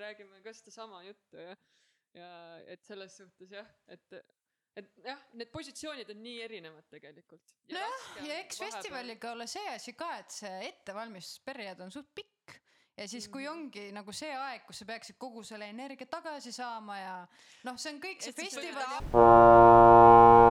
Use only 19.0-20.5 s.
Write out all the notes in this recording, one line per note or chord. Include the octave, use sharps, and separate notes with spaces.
A#2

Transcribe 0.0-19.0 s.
räägime ka sedasama juttu ja, ja et selles suhtes jah, et et jah, need positsioonid on nii erinevad tegelikult. nojah, ja eks festivaliga ole see asi ka, et see ettevalmistusperiood on suht pikk ja siis, kui ongi nagu see aeg, kus sa peaksid kogu selle energia tagasi saama ja noh, see on kõik see festivali